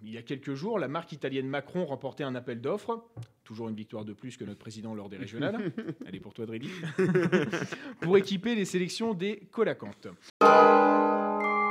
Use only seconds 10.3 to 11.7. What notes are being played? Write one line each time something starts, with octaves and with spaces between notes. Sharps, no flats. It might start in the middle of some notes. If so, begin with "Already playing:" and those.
G#3 D4 A#4 B4 G5 A5 F6
D6 C7